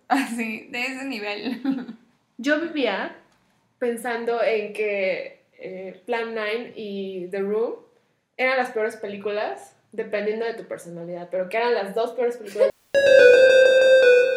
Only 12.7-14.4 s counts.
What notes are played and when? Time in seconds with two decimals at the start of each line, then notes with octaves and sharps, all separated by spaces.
12.95 C#5
13.06 C5
13.19 B4
13.34 C5
13.50 C5
13.65 C5
13.81 C5
14.02 B4